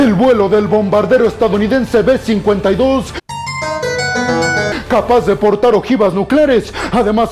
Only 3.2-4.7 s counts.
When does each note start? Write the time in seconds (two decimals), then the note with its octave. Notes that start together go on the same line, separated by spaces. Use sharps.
3.29 A#5
3.47 C6
3.62 D#4
3.83 B4
3.99 F#5
4.15 B3
4.28 E3
4.42 F#5
4.57 G#3